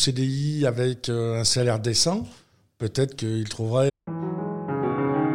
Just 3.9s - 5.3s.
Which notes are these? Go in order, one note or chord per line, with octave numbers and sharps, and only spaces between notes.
E3
F#3
G#3
C#3
B2
C#3
D#3